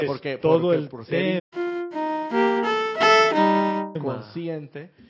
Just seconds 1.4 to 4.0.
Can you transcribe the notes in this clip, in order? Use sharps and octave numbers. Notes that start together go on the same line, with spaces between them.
F4
D#4
A#3 G4
A4
A4 E5
G3 D#4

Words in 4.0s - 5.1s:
inconsciente